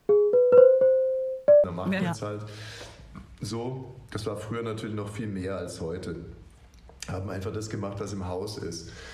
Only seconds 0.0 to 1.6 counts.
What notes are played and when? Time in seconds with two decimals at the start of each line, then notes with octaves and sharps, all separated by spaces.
0.09 G#4
0.33 B4
0.52 B4
0.58 C5
0.81 C5
1.48 D5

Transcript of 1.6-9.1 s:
Da machen Ja. wir es halt so. Das war früher natürlich noch viel mehr als heute. Haben einfach das gemacht, was im Haus ist.